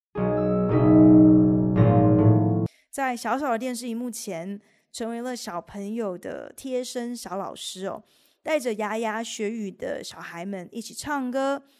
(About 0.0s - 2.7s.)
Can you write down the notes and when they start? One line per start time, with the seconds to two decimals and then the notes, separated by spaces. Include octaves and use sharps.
0.15 B1 G#4
0.37 E6
0.69 F#1 B2 D#4 E5
1.76 G#1 A#2 F3 B3 F4 A#6
2.18 A2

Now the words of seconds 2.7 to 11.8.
在小小的电视荧幕前，成为了小朋友的贴身小老师哦。带着牙牙学语的小孩们一起唱歌，